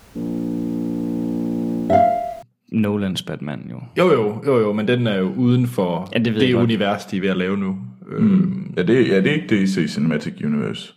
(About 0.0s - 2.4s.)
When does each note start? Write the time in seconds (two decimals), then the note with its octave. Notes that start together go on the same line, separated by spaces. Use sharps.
0.15 A#1
1.90 E5 F5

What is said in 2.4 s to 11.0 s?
Nolans Batman jo. Jo, jo, jo, jo, men den er jo uden for Ja, det det univers, de er ved at lave nu. Mm. Øhm, ja, det, ja, det er ikke DC Cinematic Universe.